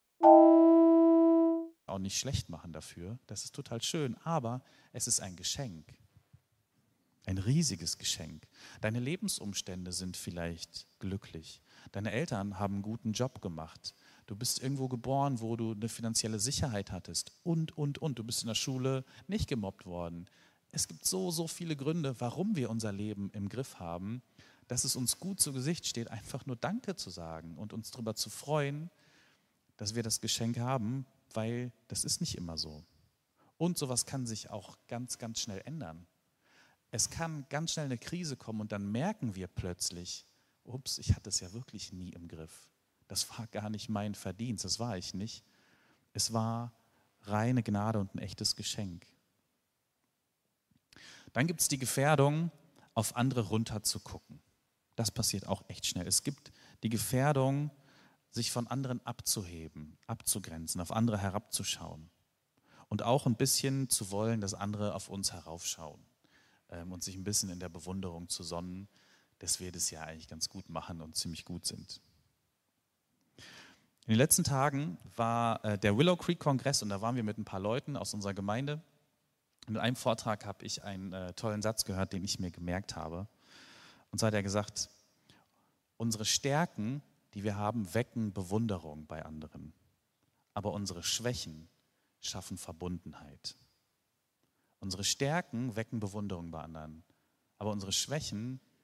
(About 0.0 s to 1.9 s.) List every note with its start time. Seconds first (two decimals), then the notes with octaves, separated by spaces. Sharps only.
0.23 E4 D#5 G5 A5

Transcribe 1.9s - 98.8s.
auch nicht schlecht machen dafür. Das ist total schön, aber es ist ein Geschenk. Ein riesiges Geschenk. Deine Lebensumstände sind vielleicht glücklich. Deine Eltern haben einen guten Job gemacht. Du bist irgendwo geboren, wo du eine finanzielle Sicherheit hattest. Und, und, und. Du bist in der Schule nicht gemobbt worden. Es gibt so, so viele Gründe, warum wir unser Leben im Griff haben, dass es uns gut zu Gesicht steht, einfach nur Danke zu sagen und uns darüber zu freuen, dass wir das Geschenk haben, weil das ist nicht immer so. Und sowas kann sich auch ganz, ganz schnell ändern. Es kann ganz schnell eine Krise kommen und dann merken wir plötzlich, ups, ich hatte es ja wirklich nie im Griff. Das war gar nicht mein Verdienst, das war ich nicht. Es war reine Gnade und ein echtes Geschenk. Dann gibt es die Gefährdung, auf andere runter zu gucken. Das passiert auch echt schnell. Es gibt die Gefährdung, sich von anderen abzuheben, abzugrenzen, auf andere herabzuschauen. Und auch ein bisschen zu wollen, dass andere auf uns heraufschauen ähm, und sich ein bisschen in der Bewunderung zu sonnen, dass wir das ja eigentlich ganz gut machen und ziemlich gut sind. In den letzten Tagen war äh, der Willow Creek Kongress und da waren wir mit ein paar Leuten aus unserer Gemeinde. In einem Vortrag habe ich einen äh, tollen Satz gehört, den ich mir gemerkt habe. Und zwar hat er gesagt, unsere Stärken, die wir haben, wecken Bewunderung bei anderen. Aber unsere Schwächen schaffen Verbundenheit. Unsere Stärken wecken Bewunderung bei anderen. Aber unsere Schwächen